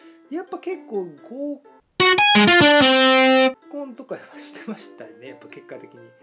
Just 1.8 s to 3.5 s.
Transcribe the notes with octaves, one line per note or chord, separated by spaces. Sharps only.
F#4
G#5
G#3
F4
D4
C4